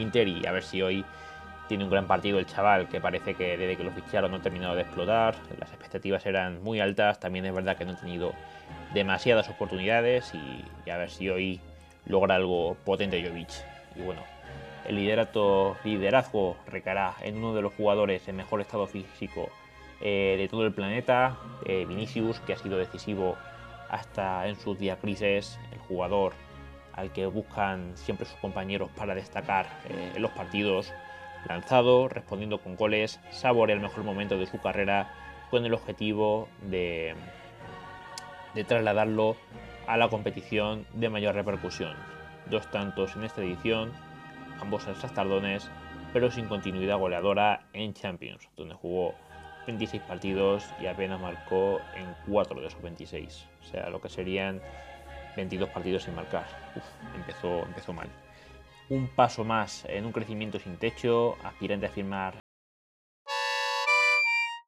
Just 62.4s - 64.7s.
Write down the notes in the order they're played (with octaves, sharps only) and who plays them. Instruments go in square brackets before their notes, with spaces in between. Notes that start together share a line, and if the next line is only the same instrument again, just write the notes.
[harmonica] B4 C#5 A5
[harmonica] B4 D5 [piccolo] D7
[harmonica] A#5